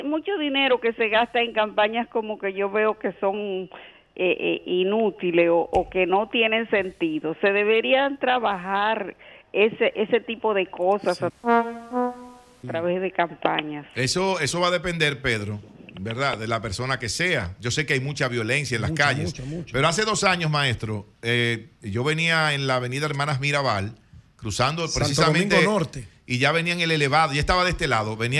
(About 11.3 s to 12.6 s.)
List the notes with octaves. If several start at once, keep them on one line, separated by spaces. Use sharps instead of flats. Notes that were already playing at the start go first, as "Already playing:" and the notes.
A#3
B3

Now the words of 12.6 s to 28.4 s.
través de campañas. Eso, eso va a depender, Pedro, ¿verdad? De la persona que sea. Yo sé que hay mucha violencia en las calles. Pero hace dos años, maestro, eh, yo venía en la avenida Hermanas Mirabal, cruzando Santo precisamente. Domingo Norte. Y ya venía en el elevado, ya estaba de este lado, venía